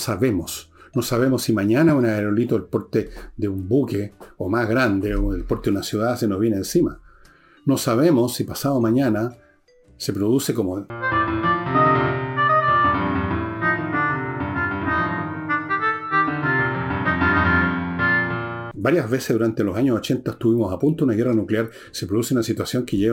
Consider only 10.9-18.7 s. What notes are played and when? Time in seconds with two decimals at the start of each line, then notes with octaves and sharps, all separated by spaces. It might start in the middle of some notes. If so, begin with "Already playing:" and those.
Already playing: A#2
11.02 C5
11.12 A2 D5
11.28 A2
11.43 F3 D5
11.66 C3
11.74 D3 D#5
11.85 C3
11.95 A#2
12.06 C3
12.37 D5
12.49 D#5
12.61 D5
12.68 A#2
12.84 G2
12.94 G2
12.99 F2
13.15 G2
13.31 A2
13.62 F3 D#4
13.78 D#3
13.93 D3 D4
14.09 C3
14.24 A#2
14.40 G2
14.55 G2 F4
14.71 G2
14.81 A2
14.87 G2 D#4
14.98 F3
15.08 F3
15.18 D#3
15.34 D#3
15.49 D4
15.70 G4
15.80 A4
16.12 D#3 G4
16.27 D3
16.43 C3 F4
16.59 A#2
16.75 F2
16.90 G2
17.05 F2 D#4
17.21 G2 F4
17.33 G2 D#4
17.45 F2 F4
17.62 F2
17.99 A#2 F4
18.30 A#2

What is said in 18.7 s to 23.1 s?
varias veces durante los años 80 estuvimos a punto de una guerra nuclear, se produce una situación que lleva